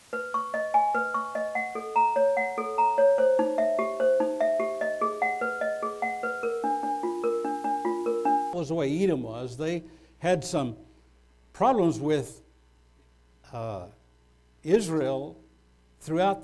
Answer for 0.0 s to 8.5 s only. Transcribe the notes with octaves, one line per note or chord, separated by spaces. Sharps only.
B4
C#6
D#5
G#5
B4
C#6
D#5
F#5
A4
A#5
C#5
F#5
A4
A#5
C#5
C5
D#4
E5
G4
C5
D#4
E5
G4
D#5
G#4
F#5
B4
D#5
G#4
F#5
B4
A#4
D4
D4
F4
A#4
D4
D4
F4
A#4
D4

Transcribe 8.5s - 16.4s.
was the way Edom was. They had some problems with uh, Israel throughout